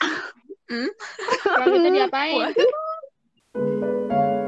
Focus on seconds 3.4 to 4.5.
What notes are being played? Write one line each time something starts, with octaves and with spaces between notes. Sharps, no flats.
D3 G#3 B3 B4
B4 D5
D3 G#3 B3 C#5 F5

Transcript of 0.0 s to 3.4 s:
Langitnya diapain?